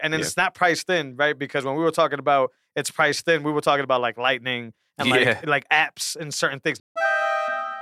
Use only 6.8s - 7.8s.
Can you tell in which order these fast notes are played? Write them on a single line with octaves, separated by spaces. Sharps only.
E5 G5 D#5